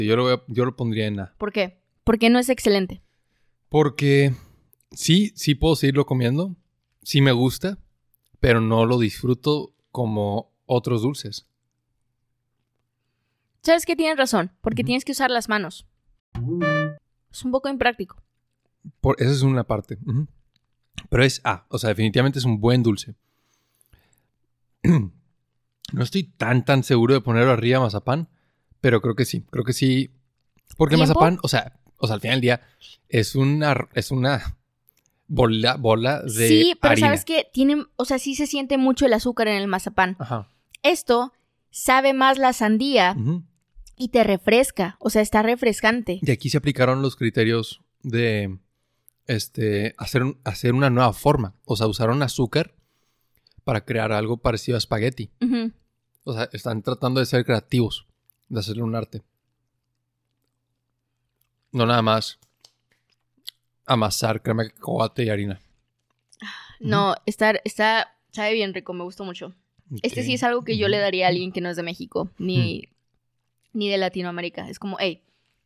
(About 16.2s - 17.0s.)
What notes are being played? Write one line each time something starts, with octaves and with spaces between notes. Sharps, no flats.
A#2
F3
D#3 D5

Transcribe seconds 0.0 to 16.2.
Yo lo, voy a- yo lo pondría en A. ¿Por qué? Porque no es excelente. Porque sí, sí puedo seguirlo comiendo. Sí me gusta, pero no lo disfruto como otros dulces. ¿Sabes qué? Tienes razón, porque tienes que usar las manos.